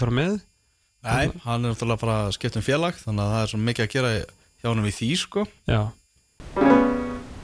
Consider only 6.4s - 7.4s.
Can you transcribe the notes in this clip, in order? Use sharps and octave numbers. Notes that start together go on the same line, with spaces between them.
C#3 G3 B3 C#4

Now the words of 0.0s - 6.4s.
fara með? Nei, hann er náttúrulega bara að skipta um félag þannig að það er svo mikið að gera hjá hann í því sko. Já.